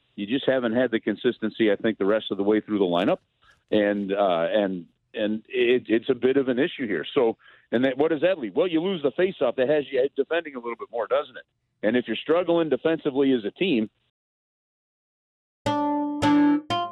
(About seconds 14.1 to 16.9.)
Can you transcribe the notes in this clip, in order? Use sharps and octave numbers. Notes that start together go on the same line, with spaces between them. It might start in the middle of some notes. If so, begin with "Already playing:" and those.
D4
E3 D4
F4